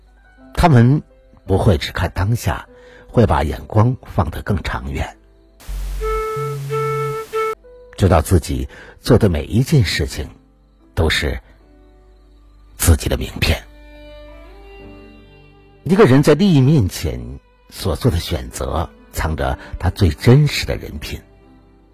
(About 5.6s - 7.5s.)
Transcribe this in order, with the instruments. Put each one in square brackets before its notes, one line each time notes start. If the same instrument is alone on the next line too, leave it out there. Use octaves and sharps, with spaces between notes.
[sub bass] F#1
[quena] A4
[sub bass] C#3
[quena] A4
A4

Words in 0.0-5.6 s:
他们不会只看当下，会把眼光放得更长远，